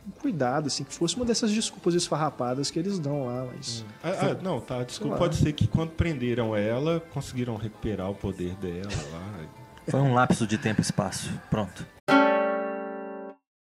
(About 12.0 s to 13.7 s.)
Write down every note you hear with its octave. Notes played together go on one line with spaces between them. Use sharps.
G3 A3 C#4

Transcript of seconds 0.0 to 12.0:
cuidado, assim, que fosse uma dessas desculpas esfarrapadas que eles dão lá, mas. Ah, ah, não, tá. Desculpa, pode ser que quando prenderam ela, conseguiram recuperar o poder dela lá. Foi um lapso de tempo e espaço. Pronto.